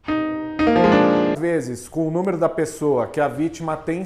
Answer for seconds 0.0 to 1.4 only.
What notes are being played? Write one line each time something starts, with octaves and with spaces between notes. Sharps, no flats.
D#4
D#4
A#3
F3
G#3
D4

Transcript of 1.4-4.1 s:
vezes com o número da pessoa que a vítima tem